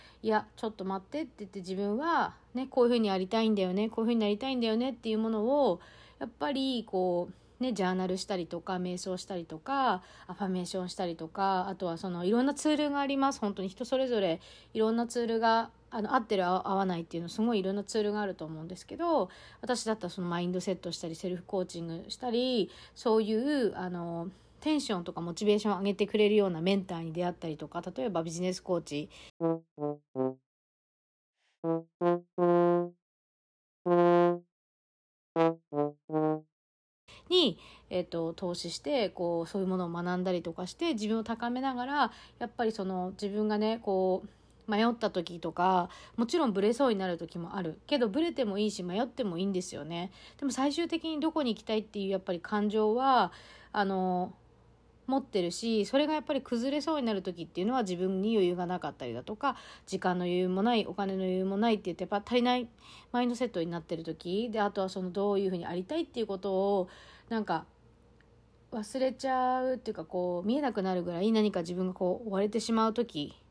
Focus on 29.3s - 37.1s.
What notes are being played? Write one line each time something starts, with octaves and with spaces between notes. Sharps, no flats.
E3
D3
C3
E3
F3
F3
F3
E3
D3
D#3